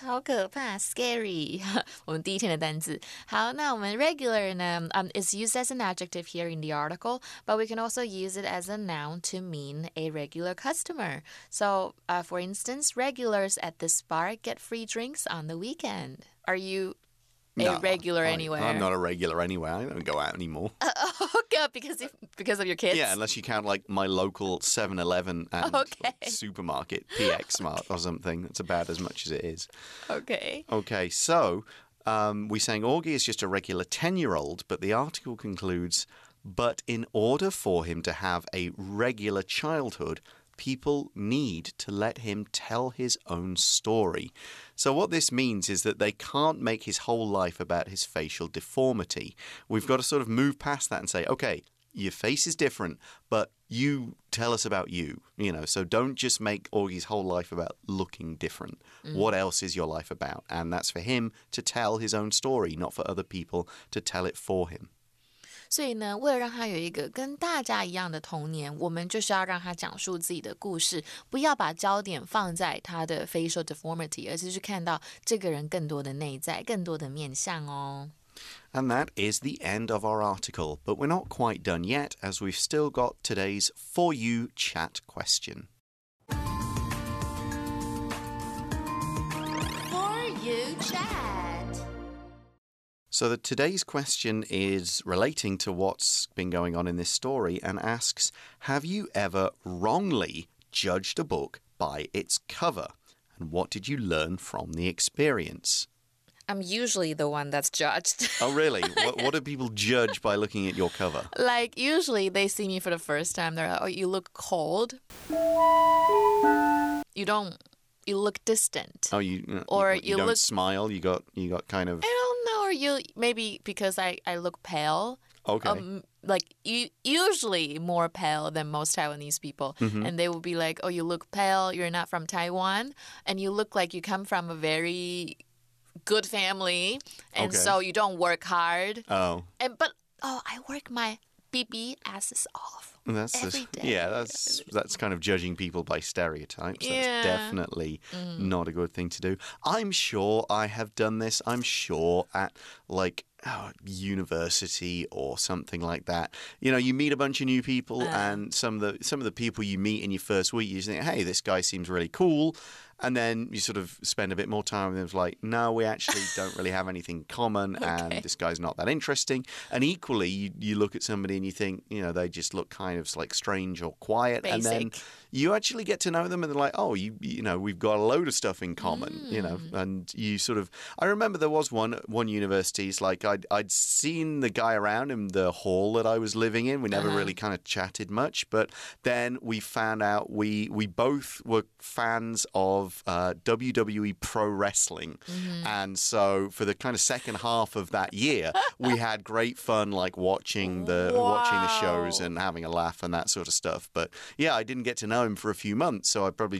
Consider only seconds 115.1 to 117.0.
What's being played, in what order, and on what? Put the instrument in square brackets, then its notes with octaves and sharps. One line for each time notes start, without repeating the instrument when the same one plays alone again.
[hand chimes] D#4 E5
[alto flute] B5
[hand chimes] G#4 A5
[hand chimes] D4 F5 F#6 [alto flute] A5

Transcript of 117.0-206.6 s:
You don't you look distant. Oh, you uh, or you, you, don't look smile. You got you got kind of. I don't know. Or you maybe because I I look pale. Okay. Um, like you usually more pale than most Taiwanese people, mm -hmm. and they will be like, "Oh, you look pale. You're not from Taiwan, and you look like you come from a very good family, and okay. so you don't work hard." Oh. And but oh, I work my BB asses off. That's every day. yeah, that's that's kind of judging people by stereotypes. Yeah. That's definitely mm. not a good thing to do. I'm sure I have done this. I'm sure at like oh, university or something like that. You know, you meet a bunch of new people, uh. and some of the some of the people you meet in your first week, you think, "Hey, this guy seems really cool," and then you sort of spend a bit more time with them. It's like, no, we actually don't really have anything common, okay. and this guy's not that interesting. And equally, you, you look at somebody and you think, you know, they just look kind of like strange or quiet, Basic. and then you actually get to know them, and they're like, oh, you you know, we've got a load of stuff in common, mm. you know, hmm. and you sort of. I remember there was one one university's like I'd I'd seen the guy around in the hall that I was living in. We never uh -huh. really kind of chatted much, but then we found out we we both were fans of of uh, WWE Pro Wrestling. Mm-hmm. And so for the kind of second half of that year, we had great fun like watching the wow. watching the shows and having a laugh and that sort of stuff. But yeah, I didn't get to know him for a few months, so I probably